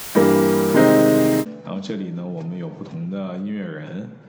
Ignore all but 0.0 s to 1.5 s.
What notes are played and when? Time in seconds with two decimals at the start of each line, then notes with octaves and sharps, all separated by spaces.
0.15 G2 E3 G3 A#3
0.74 C3 D#3 G#3 C4 D#4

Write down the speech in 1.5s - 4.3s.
然后这里呢，我们有不同的音乐人，